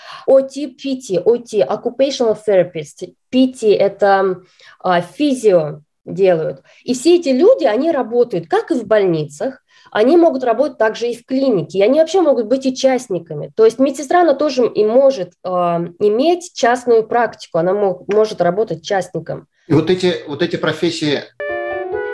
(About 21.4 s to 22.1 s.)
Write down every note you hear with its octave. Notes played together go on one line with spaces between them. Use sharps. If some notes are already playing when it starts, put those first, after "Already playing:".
Already playing: G#4 D5
F4
F#4
G#4 B4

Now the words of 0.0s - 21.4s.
OT, PT, OT, occupational therapist, PT– это физио делают. И все эти люди, они работают как и в больницах, они могут работать также и в клинике, и они вообще могут быть участниками. То есть медсестра, она тоже и может э, иметь частную практику, она мог, может работать частником. И вот эти, вот эти профессии,